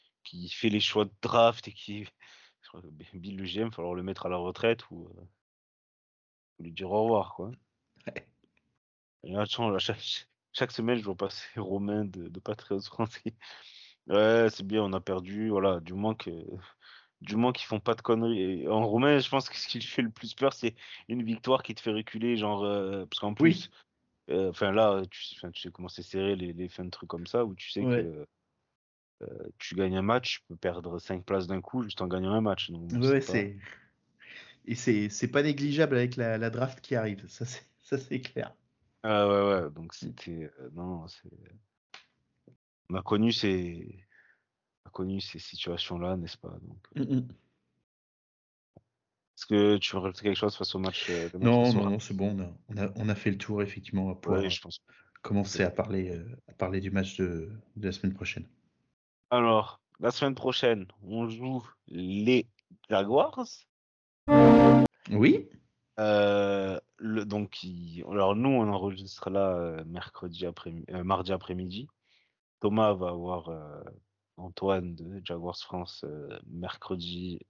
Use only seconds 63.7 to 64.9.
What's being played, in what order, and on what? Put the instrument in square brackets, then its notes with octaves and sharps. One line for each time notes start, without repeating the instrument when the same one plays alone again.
[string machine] C3 A#3 [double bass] D4